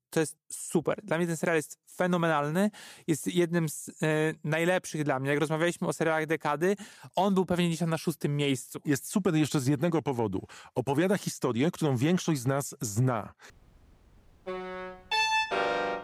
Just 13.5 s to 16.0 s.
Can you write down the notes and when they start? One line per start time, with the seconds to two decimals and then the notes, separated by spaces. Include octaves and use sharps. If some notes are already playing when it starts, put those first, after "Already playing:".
14.47 F#3
15.12 A5
15.51 G2 B2 F3 G3 A#4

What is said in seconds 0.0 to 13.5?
To jest super. Dla mnie ten serial jest fenomenalny. Jest jednym z e, najlepszych dla mnie. Jak rozmawialiśmy o serialach dekady, on był pewnie gdzieś tam na szóstym miejscu. Jest super jeszcze z jednego powodu. Opowiada historię, którą większość z nas zna,